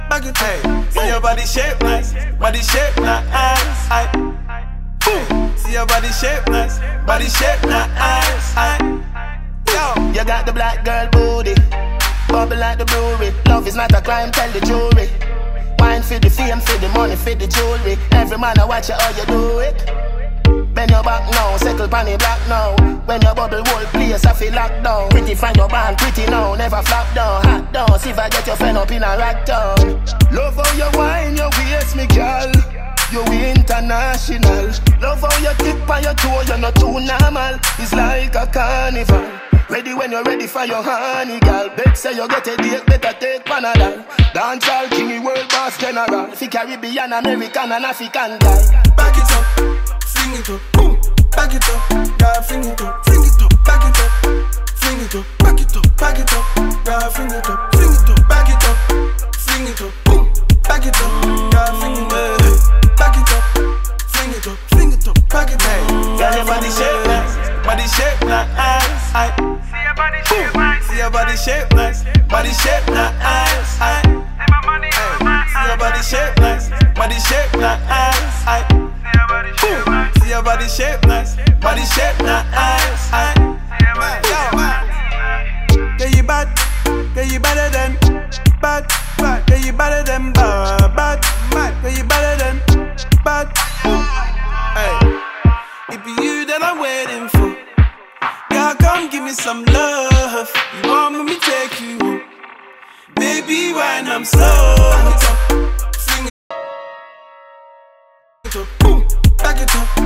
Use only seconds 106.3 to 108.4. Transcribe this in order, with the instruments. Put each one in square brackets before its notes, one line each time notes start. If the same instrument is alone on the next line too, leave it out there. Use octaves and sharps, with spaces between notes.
[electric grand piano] C#5 D#5 E5 A#5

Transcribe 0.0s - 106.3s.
back it. Hey, see your body shape nice, body shape nice. I, See your body shape nice, body shape nice. Yo, you got the black girl booty, bubble like the brewery. Love is not a crime, tell the jury. Wine for the fame, for the money, for the jewelry. Every man I watch you how you do it. Bend your back now, circle panny black now. When your bubble whole place, I feel locked down. Pretty find your band, pretty now, never flop down, hot down. See if I get your friend up in a rack. Love how you wine, your waist, me girl you international. Love how you tip on your toe, you're not too normal. It's like a carnival. Ready when you're ready for your honey, girl. Bet say you get a date, better take Panadol. Dance all king, world boss general. Fi Caribbean, American, and African guy. Back it up, fling it up, boom. Back it up, girl, fling it up, fling it up, back it up, fling it up, back it up, back it up, girl, fling it up, fling it up, back it up, fling it up, boom. Back it up, girl, fling it up. Back it up, fling it up, fling it up, back it up. Girl, your body shape nice, body shape nice. I see your body shape nice, see your body shape nice, body shape nice. I see your body shape nice, body shape nice. I see your body shape nice, body shape nice. Body shape nice. I yeah, you bad, yeah, you better than bad, bad, yeah, you better than bad, bad, bad, yeah, you better than bad. Hey, it you that I'm waiting for. Girl, come give me some love. You want me to take you home? Baby, when I'm slow, back it up, fling